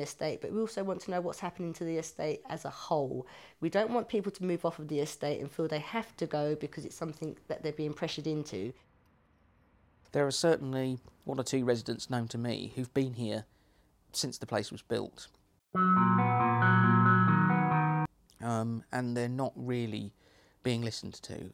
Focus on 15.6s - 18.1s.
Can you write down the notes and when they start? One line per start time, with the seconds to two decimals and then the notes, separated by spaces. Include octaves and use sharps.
15.75 F#3
15.97 A#2
16.18 B3
16.40 A#2
16.62 F#3
16.84 A#2
17.06 F#3
17.28 D#3
17.50 B3
17.71 D#3